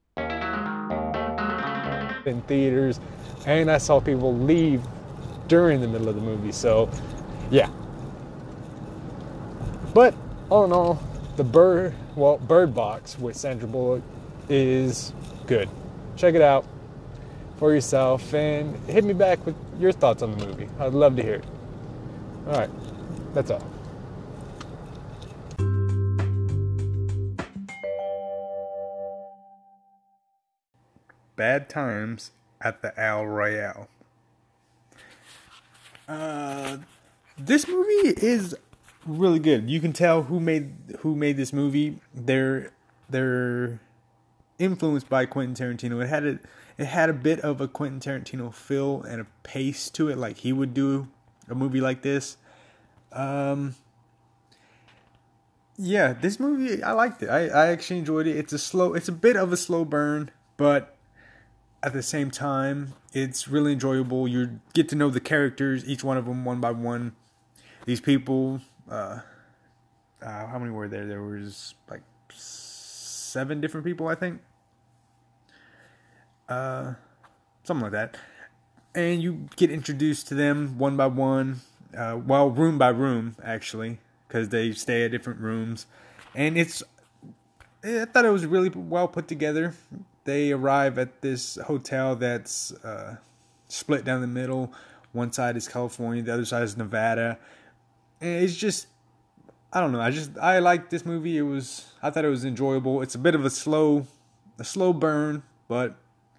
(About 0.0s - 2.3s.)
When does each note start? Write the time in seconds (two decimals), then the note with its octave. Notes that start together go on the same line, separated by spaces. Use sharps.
0.17 D#2 C#4
0.30 E4
0.41 F#3 E4
0.53 G#3
0.66 D#3
0.90 D#2
1.14 D#2 A3
1.38 F#3 G#3
1.50 A3
1.58 C4
1.63 C#3 A3
1.75 C4
1.84 C#2 A3
1.92 C4
2.01 A3
2.09 C4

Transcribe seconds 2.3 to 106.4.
in theaters and i saw people leave during the middle of the movie. So, yeah. But all in all, the bird well Bird Box with Sandra Bullock is good. Check it out for yourself and hit me back with your thoughts on the movie. I'd love to hear it. All right, that's all. Bad Times at the El Royale. Uh, this movie is really good. You can tell who made who made this movie. They're they're influenced by Quentin Tarantino. It had a it had a bit of a Quentin Tarantino feel and a pace to it, like he would do a movie like this. Um, yeah, this movie I liked it. I, I actually enjoyed it. It's a slow, it's a bit of a slow burn, but at the same time, it's really enjoyable. You get to know the characters, each one of them one by one. These people, uh, uh, how many were there? There was like seven different people, I think. Uh, something like that. And you get introduced to them one by one, uh, well, room by room, actually, because they stay at different rooms. And it's, I thought it was really well put together. They arrive at this hotel that's uh, split down the middle. One side is California, the other side is Nevada. And it's just I don't know. I just I liked this movie. It was I thought it was enjoyable. It's a bit of a slow a slow burn, but